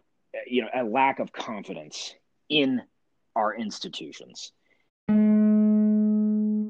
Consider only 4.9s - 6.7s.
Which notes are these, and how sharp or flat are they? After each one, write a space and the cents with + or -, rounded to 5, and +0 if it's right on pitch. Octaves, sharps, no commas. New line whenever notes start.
G#3 +40